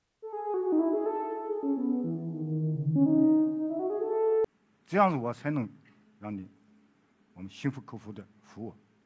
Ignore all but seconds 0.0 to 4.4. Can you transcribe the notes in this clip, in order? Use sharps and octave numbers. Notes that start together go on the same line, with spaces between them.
A4
G#4
G#4
F#4
F#4
D#4
E4
G#4
A4
G#4
C#4
B3
B3
E3
E3
D#3
D#3
D#3
C#3
D#3
C#4
D#4
D#4
E4
F#4
G#4
A4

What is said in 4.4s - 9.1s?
这样子我才能让你我们心服口服的服我。